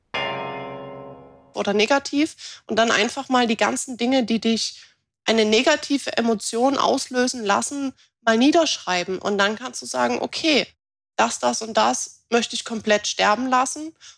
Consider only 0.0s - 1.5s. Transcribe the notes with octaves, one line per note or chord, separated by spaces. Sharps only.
C#2 F#2 C3 D5 F5 G#5